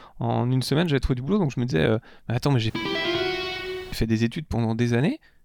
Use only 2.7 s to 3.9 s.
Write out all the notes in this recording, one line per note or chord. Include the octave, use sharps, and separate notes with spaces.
E4
G4
E5
F4
F#4